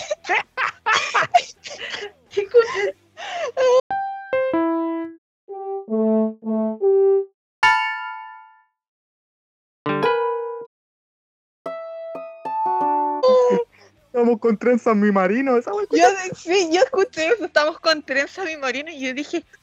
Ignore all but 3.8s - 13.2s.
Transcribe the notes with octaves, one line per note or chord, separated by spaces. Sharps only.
G5
C5
E4
G4
A3
A3
G4
A5 B5 F6 A6 C#7 F7
D3 G3
A#4 B4 G#5 B5
E5
D#6
A5
F#4
D4